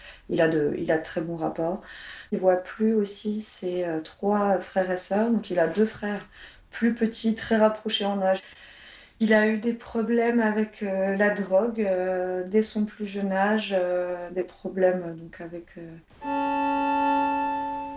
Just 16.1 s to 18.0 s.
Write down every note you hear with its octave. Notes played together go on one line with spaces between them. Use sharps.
C#4 A5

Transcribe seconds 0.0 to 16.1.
il, a de, il a très bons rapports. Il voit plus aussi ses trois frères et sœurs, donc il a deux frères plus petit, très rapproché en âge. Il a eu des problèmes avec euh, la drogue euh, dès son plus jeune âge, euh, des problèmes donc avec